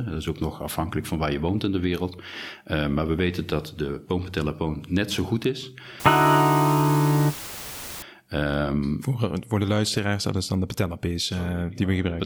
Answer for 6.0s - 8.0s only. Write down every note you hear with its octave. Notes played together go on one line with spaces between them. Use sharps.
D3 D#4 E4 F#4 F#5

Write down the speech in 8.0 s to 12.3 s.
Um, voor, voor de luisteraars, dat is dan de patellapees uh, die we gebruiken.